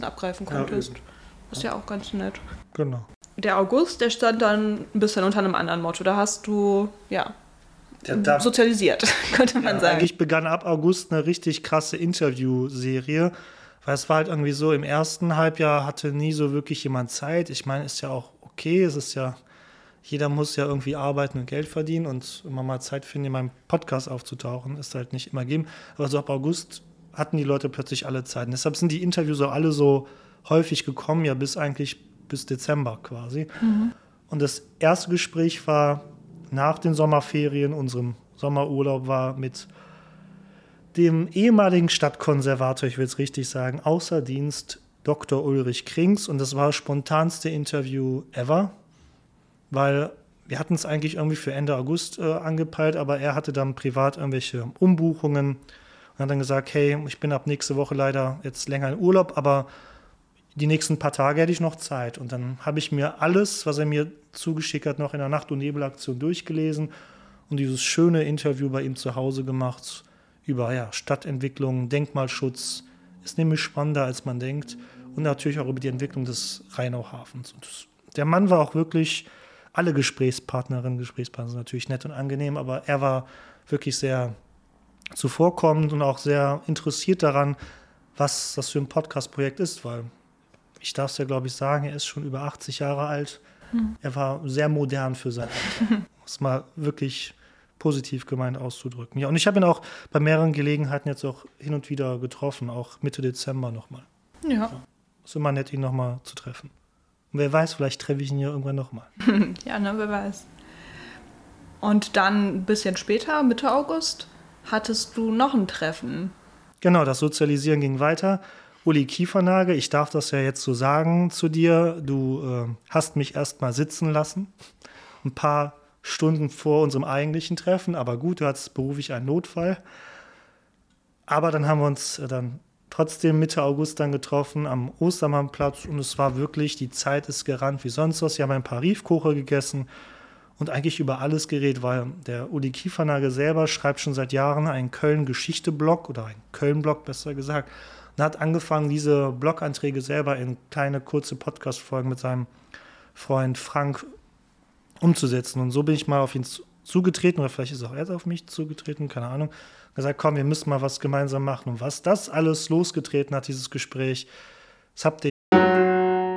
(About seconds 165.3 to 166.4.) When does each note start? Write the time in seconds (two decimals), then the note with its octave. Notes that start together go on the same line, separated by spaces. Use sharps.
165.52 F#3 F#4 F#5
165.75 F#4 F#5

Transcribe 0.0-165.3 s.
abgreifen konntest. Ja, ist ja auch ganz nett. Genau. Der August, der stand dann ein bisschen unter einem anderen Motto. Da hast du, ja, da, sozialisiert, könnte man ja, sagen. Eigentlich begann ab August eine richtig krasse Interviewserie. Weil es war halt irgendwie so, im ersten Halbjahr hatte nie so wirklich jemand Zeit. Ich meine, ist ja auch okay, es ist ja, jeder muss ja irgendwie arbeiten und Geld verdienen und immer mal Zeit finden, in meinem Podcast aufzutauchen, ist halt nicht immer geben. Aber so ab August hatten die Leute plötzlich alle Zeit. Und deshalb sind die Interviews auch alle so häufig gekommen, ja bis eigentlich bis Dezember quasi. Mhm. Und das erste Gespräch war nach den Sommerferien, unserem Sommerurlaub war mit dem ehemaligen Stadtkonservator, ich will es richtig sagen, außer Dienst Dr. Ulrich Krings. Und das war das spontanste Interview ever, weil wir hatten es eigentlich irgendwie für Ende August äh, angepeilt, aber er hatte dann privat irgendwelche Umbuchungen und hat dann gesagt, hey, ich bin ab nächste Woche leider jetzt länger in Urlaub, aber die nächsten paar Tage hätte ich noch Zeit. Und dann habe ich mir alles, was er mir zugeschickt hat, noch in der Nacht- und Nebelaktion durchgelesen und dieses schöne Interview bei ihm zu Hause gemacht über ja, Stadtentwicklung, Denkmalschutz. Ist nämlich spannender, als man denkt. Und natürlich auch über die Entwicklung des Rheinauhafens. Und der Mann war auch wirklich, alle Gesprächspartnerinnen, Gesprächspartner sind natürlich nett und angenehm, aber er war wirklich sehr zuvorkommend und auch sehr interessiert daran, was das für ein Podcast-Projekt ist, weil ich darf es ja, glaube ich, sagen, er ist schon über 80 Jahre alt. Mhm. Er war sehr modern für sein Alter. um es mal wirklich positiv gemeint auszudrücken. Ja, und ich habe ihn auch bei mehreren Gelegenheiten jetzt auch hin und wieder getroffen, auch Mitte Dezember nochmal. Ja. Ist immer nett, ihn nochmal zu treffen. Und wer weiß, vielleicht treffe ich ihn ja irgendwann nochmal. ja, ne, wer weiß. Und dann ein bisschen später, Mitte August, hattest du noch ein Treffen. Genau, das Sozialisieren ging weiter. Uli Kiefernagel, ich darf das ja jetzt so sagen zu dir, du äh, hast mich erst mal sitzen lassen. Ein paar Stunden vor unserem eigentlichen Treffen, aber gut, du hattest beruflich einen Notfall. Aber dann haben wir uns äh, dann trotzdem Mitte August dann getroffen am Ostermannplatz und es war wirklich, die Zeit ist gerannt wie sonst was. Wir haben ein paar Riefkocher gegessen und eigentlich über alles geredet, weil der Uli Kiefernagel selber schreibt schon seit Jahren einen Köln-Geschichte-Blog oder einen Köln-Blog besser gesagt und hat angefangen, diese Blog-Einträge selber in kleine kurze Podcast-Folgen mit seinem Freund Frank umzusetzen. Und so bin ich mal auf ihn zugetreten, oder vielleicht ist auch er auf mich zugetreten, keine Ahnung, gesagt, komm, wir müssen mal was gemeinsam machen. Und was das alles losgetreten hat, dieses Gespräch, das habt ihr